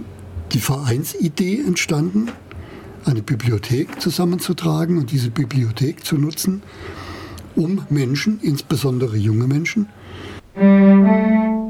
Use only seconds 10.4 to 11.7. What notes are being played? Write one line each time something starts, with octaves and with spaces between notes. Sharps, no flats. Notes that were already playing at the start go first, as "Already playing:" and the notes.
G3
A3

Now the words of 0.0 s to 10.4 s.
die Vereinsidee entstanden, eine Bibliothek zusammenzutragen und diese Bibliothek zu nutzen, um Menschen, insbesondere junge Menschen,